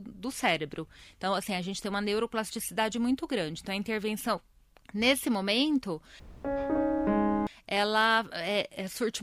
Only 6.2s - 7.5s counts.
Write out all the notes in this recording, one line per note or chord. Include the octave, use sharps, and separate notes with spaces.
C#4
D#4
C#4
G#3